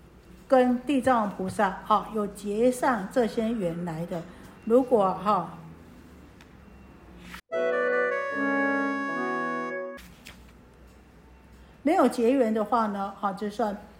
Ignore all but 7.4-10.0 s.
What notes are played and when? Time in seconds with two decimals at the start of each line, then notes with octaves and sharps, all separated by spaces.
7.52 A2 F#3 B3 F#4 B4 E5
7.72 D5
7.92 D5
8.11 C#5
8.30 F#2 D3 G#3 C#4
9.09 E3 B3 F#4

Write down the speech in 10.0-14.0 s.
没有结缘的话呢，啊，就算